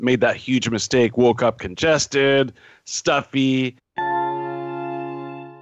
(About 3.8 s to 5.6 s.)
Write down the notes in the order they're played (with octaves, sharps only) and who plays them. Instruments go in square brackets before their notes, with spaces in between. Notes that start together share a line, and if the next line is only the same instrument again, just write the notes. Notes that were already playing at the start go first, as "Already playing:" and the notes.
[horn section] C#3 C#4 F4 [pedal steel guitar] A5